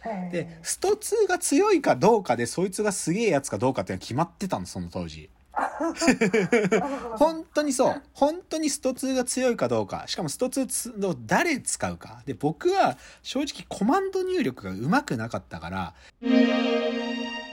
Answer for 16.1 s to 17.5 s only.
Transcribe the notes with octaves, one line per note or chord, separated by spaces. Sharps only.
A#3 C4 A#4 D#5
A#5